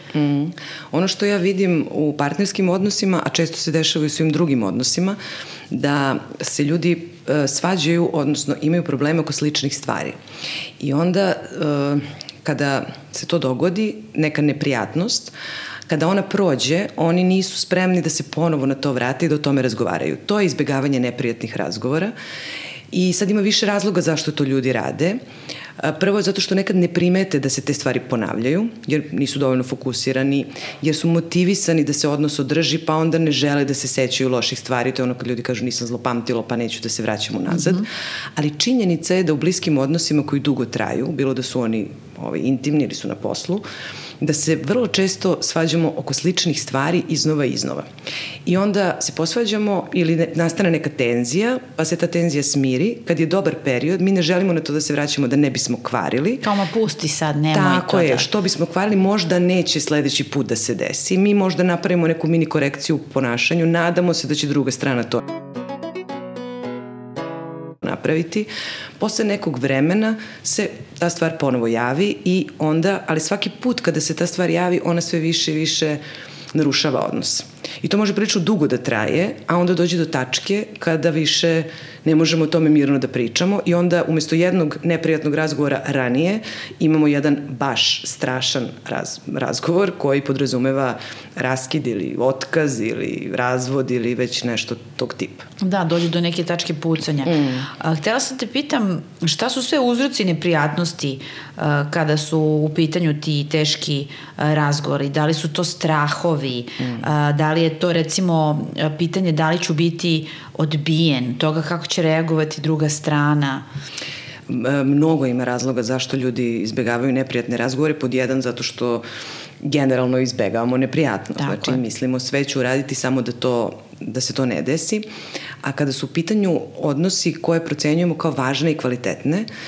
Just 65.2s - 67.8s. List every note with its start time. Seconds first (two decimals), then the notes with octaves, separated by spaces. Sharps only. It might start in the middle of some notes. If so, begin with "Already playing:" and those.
Already playing: C#3 F#3
65.28 E4
65.55 B2 F#3 B3
65.69 C#4
65.83 E4
65.95 F#4
66.09 B2 F#3 C#4
66.36 B3
66.63 B2 G#3
67.16 C#3 E3 G#3